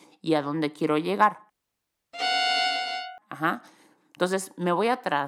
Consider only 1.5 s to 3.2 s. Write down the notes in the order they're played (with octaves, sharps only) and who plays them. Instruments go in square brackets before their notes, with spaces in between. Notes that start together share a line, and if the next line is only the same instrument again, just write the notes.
[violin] F5 F#5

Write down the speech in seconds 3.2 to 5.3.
Ajá. Entonces me voy a,